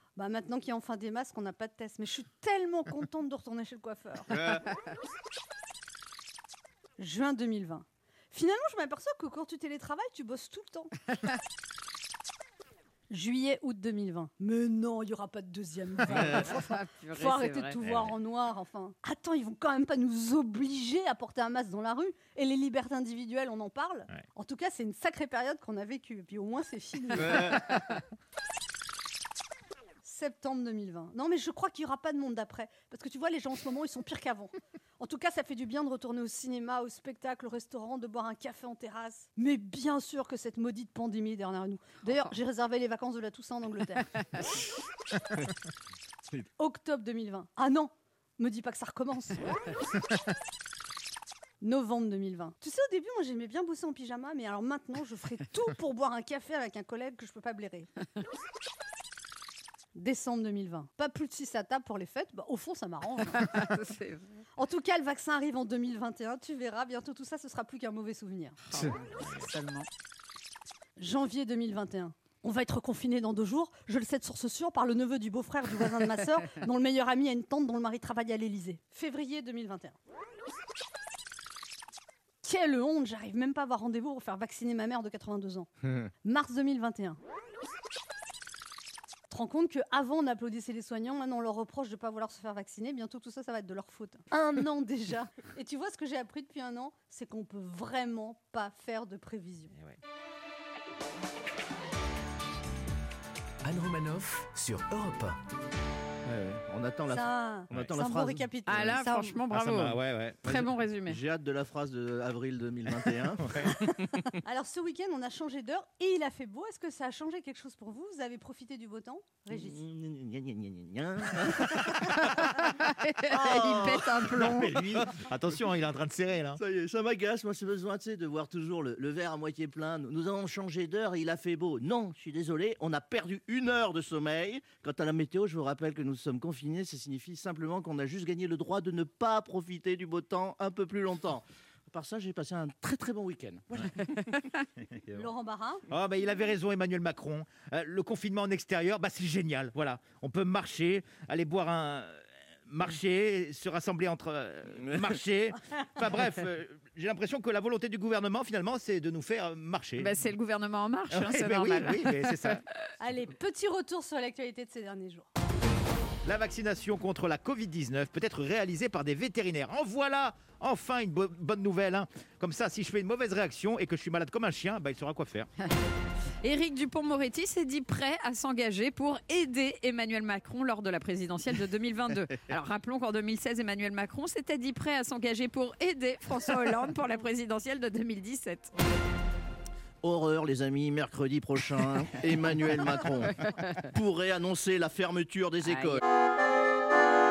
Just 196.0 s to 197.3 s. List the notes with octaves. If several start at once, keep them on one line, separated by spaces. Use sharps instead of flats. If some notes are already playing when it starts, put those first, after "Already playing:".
Already playing: B3 F4 G#4
C4 G#4 D5
D5
B3 D4 F4 G#4 D5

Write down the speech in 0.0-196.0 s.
Bah maintenant qu'il y a enfin des masques, on n'a pas de test. Mais je suis tellement contente de retourner chez le coiffeur. Juin 2020. Finalement, je m'aperçois que quand tu télétravailles, tu bosses tout le temps. Juillet, août 2020. Mais non, il n'y aura pas de deuxième vague. Ah, Faut arrêter de tout voir en noir, enfin. Attends, ils vont quand même pas nous obliger à porter un masque dans la rue. Et les libertés individuelles, on en parle. Ouais. En tout cas, c'est une sacrée période qu'on a vécue. Et puis au moins, c'est fini. Septembre 2020. Non, mais je crois qu'il n'y aura pas de monde d'après. Parce que tu vois, les gens en ce moment, ils sont pires qu'avant. En tout cas, ça fait du bien de retourner au cinéma, au spectacle, au restaurant, de boire un café en terrasse. Mais bien sûr que cette maudite pandémie est derrière nous. D'ailleurs, j'ai réservé les vacances de la Toussaint en Angleterre. Octobre 2020. Ah non, me dis pas que ça recommence. Novembre 2020. Tu sais, au début, moi, j'aimais bien bosser en pyjama, mais alors maintenant, je ferai tout pour boire un café avec un collègue que je peux pas blairer. Décembre 2020. Pas plus de 6 à table pour les fêtes. Bah, au fond, ça m'arrange. hein. En tout cas, le vaccin arrive en 2021. Tu verras, bientôt tout ça, ce sera plus qu'un mauvais souvenir. Seulement. Janvier 2021. On va être confiné dans deux jours. Je le sais de source sûre par le neveu du beau-frère du voisin de ma sœur, dont le meilleur ami a une tante dont le mari travaille à l'Élysée. Février 2021. quelle honte, j'arrive même pas à avoir rendez-vous pour faire vacciner ma mère de 82 ans. Mars 2021. Rends compte qu'avant on applaudissait les soignants, maintenant on leur reproche de ne pas vouloir se faire vacciner, bientôt tout ça ça va être de leur faute. Un an déjà. Et tu vois ce que j'ai appris depuis un an, c'est qu'on peut vraiment pas faire de prévision. Eh ouais. Anne Romanoff sur Europe. On attend la, Ça, on attend c'est la un bon phrase. Ah là, Ça, franchement, Ah, ça bravo. m'a- ouais, ouais. Très bon résumé. J'ai hâte de la phrase de avril 2021. Alors ce week-end on a changé d'heure et il a fait beau. Est-ce que ça a changé quelque chose pour vous? Vous avez profité du beau temps? Régis Gna, gna, gna, gna, gna. Il pète un plomb. Mais lui, attention, il est en train de serrer là. Ça y est, ça m'agace. Moi, j'ai besoin tu sais, de voir toujours le, le verre à moitié plein. Nous, nous avons changé d'heure et il a fait beau. Non, je suis désolé, on a perdu une heure de sommeil. Quant à la météo, je vous rappelle que nous sommes confinés. Ça signifie simplement qu'on a juste gagné le droit de ne pas profiter du beau temps un peu plus longtemps. À part ça, j'ai passé un très très bon week-end. Voilà. Laurent Barra? Oh, bah, il avait raison, Emmanuel Macron. Euh, le confinement en extérieur, bah, c'est génial. Voilà, on peut marcher, aller boire un. Marcher, se rassembler entre. euh, marcher. Enfin bref, euh, j'ai l'impression que la volonté du gouvernement, finalement, c'est de nous faire marcher. Bah, c'est le gouvernement en marche, hein, c'est bah oui, normal. oui, mais c'est ça. Allez, petit retour sur l'actualité de ces derniers jours. La vaccination contre la Covid-19 peut être réalisée par des vétérinaires. En voilà enfin une bo- bonne nouvelle. hein. Comme ça, si je fais une mauvaise réaction et que je suis malade comme un chien, bah, il saura quoi faire. Éric Dupont-Moretti s'est dit prêt à s'engager pour aider Emmanuel Macron lors de la présidentielle de 2022. Alors rappelons qu'en 2016, Emmanuel Macron s'était dit prêt à s'engager pour aider François Hollande pour la présidentielle de 2017. Horreur, les amis, mercredi prochain, Emmanuel Macron pourrait annoncer la fermeture des écoles.